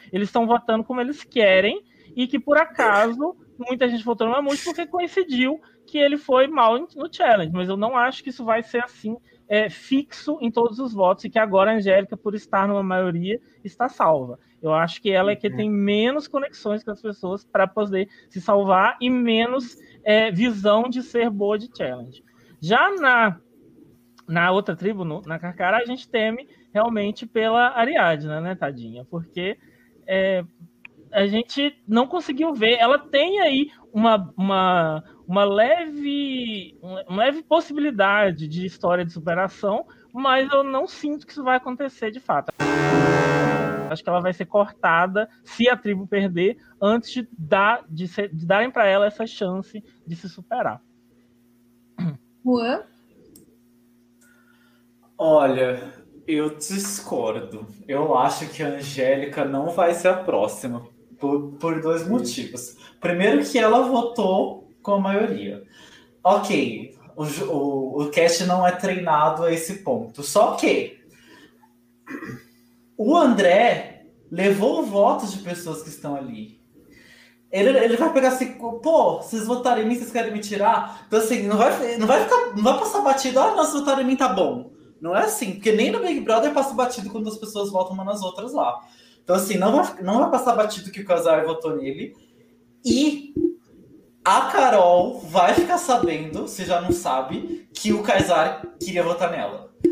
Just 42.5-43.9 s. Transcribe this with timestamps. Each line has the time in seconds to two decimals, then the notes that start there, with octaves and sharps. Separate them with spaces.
42.60 E2 D3
42.89 C#3 E3 D#4
43.40 G#3 C#4 E5